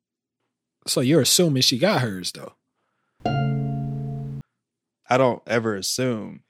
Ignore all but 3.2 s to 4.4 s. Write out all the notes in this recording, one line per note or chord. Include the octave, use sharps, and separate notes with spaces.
C#3 A3 F5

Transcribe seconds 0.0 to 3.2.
So you're assuming she got hers though.